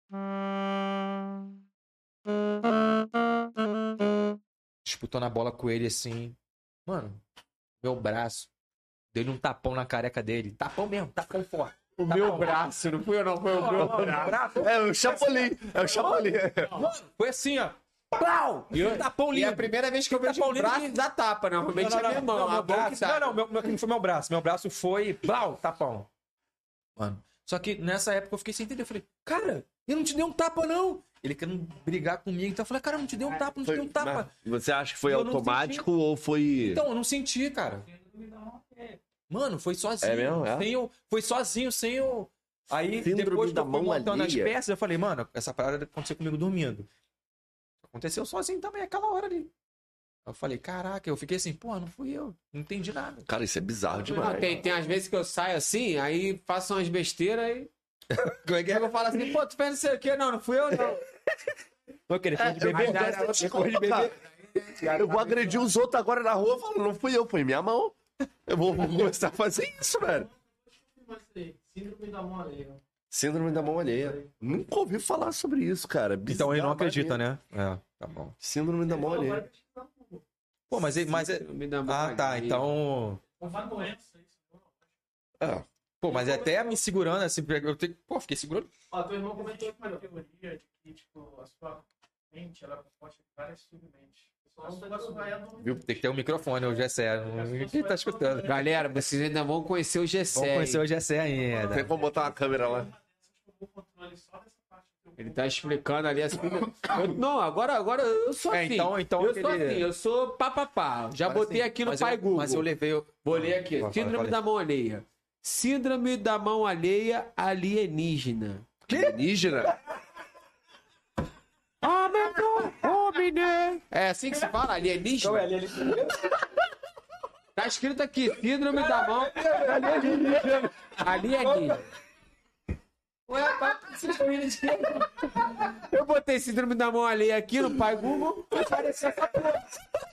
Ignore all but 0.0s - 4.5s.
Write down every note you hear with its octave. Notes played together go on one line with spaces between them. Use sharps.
G3
G#3
A#3
A3
A#3
A3
G#3
A3
G#3